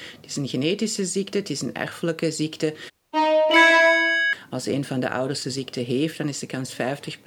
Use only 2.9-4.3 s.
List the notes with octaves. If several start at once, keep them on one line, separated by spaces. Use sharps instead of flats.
D#4
E4 G#6 C#7 F#7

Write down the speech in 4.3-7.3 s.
Als een van de ouders de ziekte heeft, dan is de kans 50%